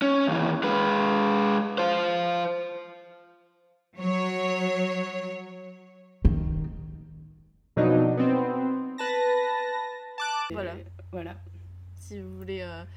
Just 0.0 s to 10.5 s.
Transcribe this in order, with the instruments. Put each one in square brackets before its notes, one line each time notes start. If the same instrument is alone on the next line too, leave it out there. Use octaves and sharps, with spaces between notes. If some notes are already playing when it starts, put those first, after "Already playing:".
[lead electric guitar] C#4
D#2 E3
G#3 B4
F4 C5
[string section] F#3 C#5
[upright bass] D#3
[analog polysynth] F2 B2 F#3 D4 D#4
B3 C4
B4 A5 A#6
A5 D6 F#6